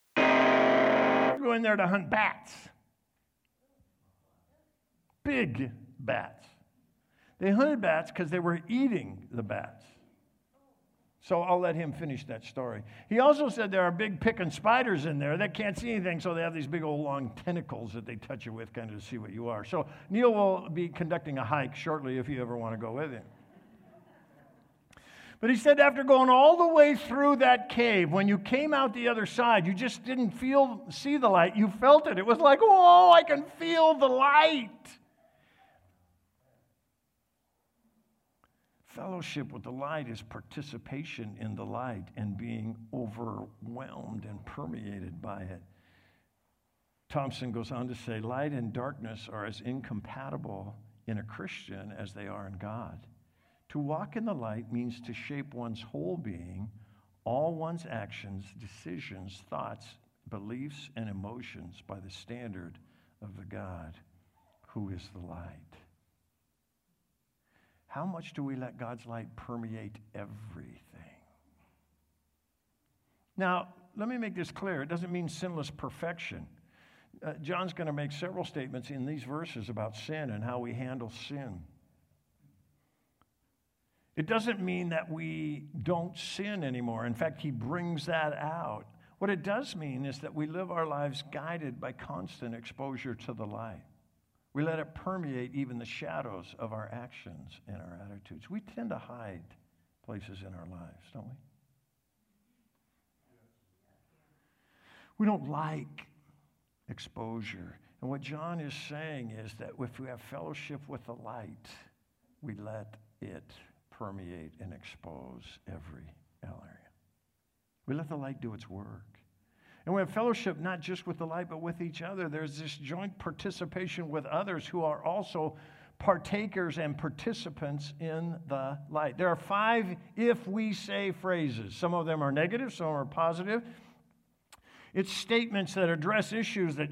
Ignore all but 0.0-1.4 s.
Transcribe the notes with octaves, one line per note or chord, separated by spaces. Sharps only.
C3 D#4